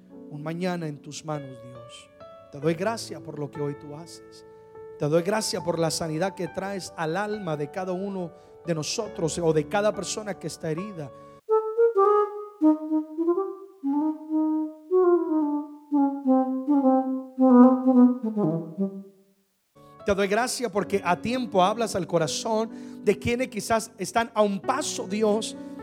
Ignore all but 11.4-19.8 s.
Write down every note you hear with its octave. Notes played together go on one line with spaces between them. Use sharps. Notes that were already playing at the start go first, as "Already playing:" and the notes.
A4
A#4
G4
G#4
D#4
D#4
E4
F4
G4
C#4
D4
D#4
D#4
F#4
F4
E4
D#4
D4
D4
C#4
C4
D4
C#4
C4
C4
B3
C4
C4
B3
A3
G#3
D#3
E3
G3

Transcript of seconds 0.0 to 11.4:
un mañana en tus manos, Dios. Te doy gracias por lo que hoy tú haces. Te doy gracias por la sanidad que traes al alma de cada uno de nosotros o de cada persona que está herida.